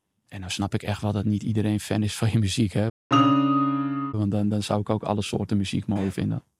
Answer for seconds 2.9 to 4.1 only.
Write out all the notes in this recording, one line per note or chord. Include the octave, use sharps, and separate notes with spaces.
C#3 D4 D#6 F7